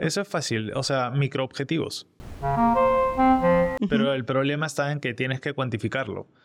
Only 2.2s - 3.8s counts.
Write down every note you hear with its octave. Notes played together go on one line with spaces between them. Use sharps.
C#3
A#3
C5
C4
F3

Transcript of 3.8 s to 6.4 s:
Pero el problema está en que tienes que cuantificarlo.